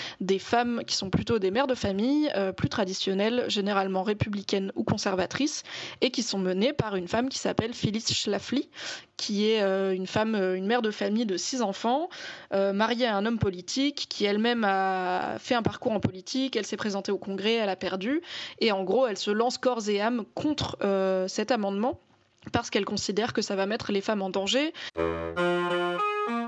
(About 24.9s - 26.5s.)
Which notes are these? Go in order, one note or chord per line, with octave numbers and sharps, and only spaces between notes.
E2
F3
F3
G#4
A#3